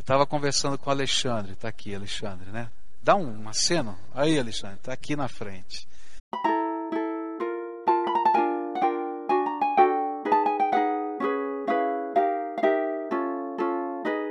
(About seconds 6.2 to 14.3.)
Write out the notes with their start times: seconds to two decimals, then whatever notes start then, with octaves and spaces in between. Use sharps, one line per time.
6.33 B5
6.44 E4 A4 A#5
6.92 E4 A4
7.40 F4 A#4
7.87 F4 A#4 A5
8.07 B5
8.15 A#5
8.25 A5
8.34 D4 F4 A#4 G#5
8.75 F#5
8.81 D4 F4 A#4 G5
9.29 D4 F#4 G#5
9.46 A#5
9.61 G#5
9.77 D4 F#4 A4 G5
10.25 D#4 G#4 B4
10.32 A5
10.46 G#5
10.60 G5
10.72 D#4 G#4 B4 F#5
11.20 C#4 E4 G#4 B4
11.67 C#4 E4 G#4 B4 F5
12.16 D#4 G4 A#4 F5
12.58 F5
12.63 D#4 G4 A#4 E5
13.11 C#4 F4 A4
13.58 C#4 F4 A4
14.05 D#4 G#4 B4 D#5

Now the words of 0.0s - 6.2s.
estava conversando com o Alexandre, está aqui, Alexandre, né? Dá um, um aceno. Aí, Alexandre, está aqui na frente.